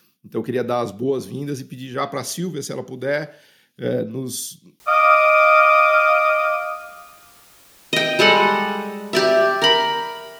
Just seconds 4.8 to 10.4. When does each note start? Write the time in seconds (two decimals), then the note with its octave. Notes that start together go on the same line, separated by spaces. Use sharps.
4.88 D#5 F5 D6 D#6
7.93 D#5 G5
8.19 G3 G#3 A4 F#5
9.13 G4 D5 E5
9.62 A#4 B5